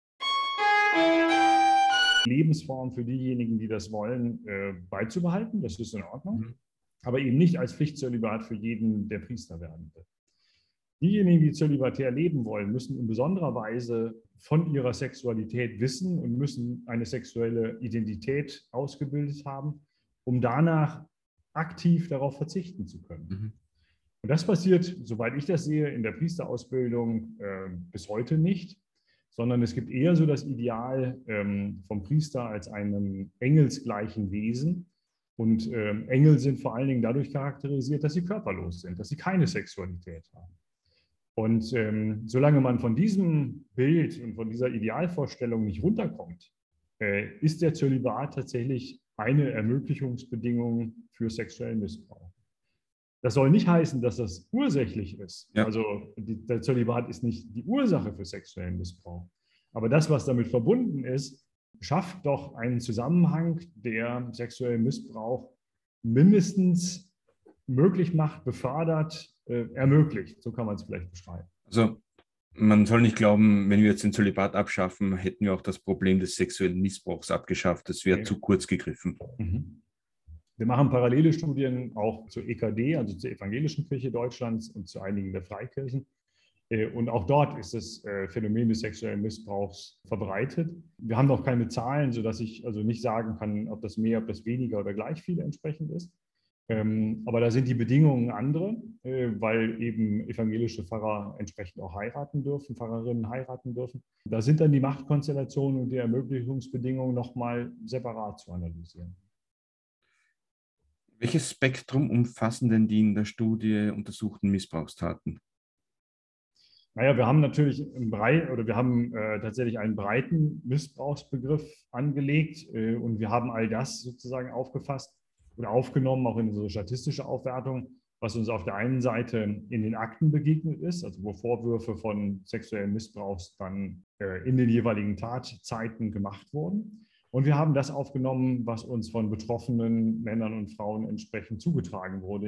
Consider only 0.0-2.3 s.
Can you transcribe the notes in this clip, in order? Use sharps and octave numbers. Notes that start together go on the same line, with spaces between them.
C#6
G#4
E4
G5
F#6